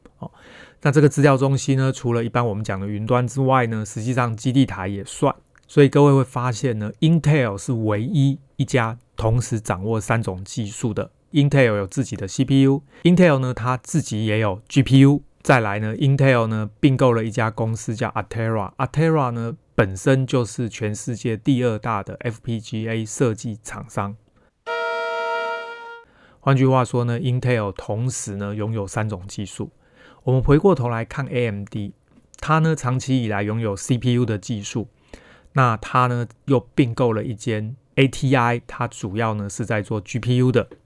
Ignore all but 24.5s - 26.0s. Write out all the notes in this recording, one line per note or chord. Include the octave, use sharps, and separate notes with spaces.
A#4 E5